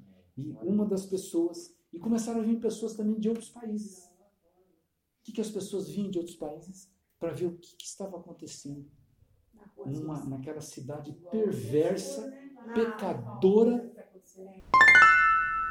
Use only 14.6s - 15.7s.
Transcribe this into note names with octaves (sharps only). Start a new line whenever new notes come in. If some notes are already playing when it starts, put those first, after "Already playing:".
C6
A6
C7
F#6
E6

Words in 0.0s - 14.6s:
E uma das pessoas, e começaram a vir pessoas também de outros países. O que, que as pessoas vinham de outros países? Para ver o que, que estava acontecendo numa, naquela cidade perversa, pecadora,